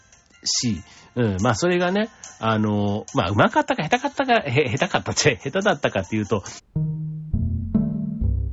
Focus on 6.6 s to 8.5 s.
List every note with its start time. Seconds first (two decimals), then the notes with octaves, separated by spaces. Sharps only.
6.76 D#3
7.33 D#1 F2 B2 A3
7.75 D#3 G3 A3
8.21 C2 G2